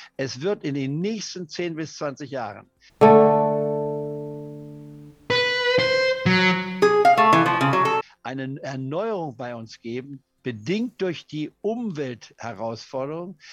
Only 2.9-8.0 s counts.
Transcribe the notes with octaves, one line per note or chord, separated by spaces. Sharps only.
D3 A3
B4
C5
F#3
G#4
F5
A3
E3
F3
C#3
F#3
A4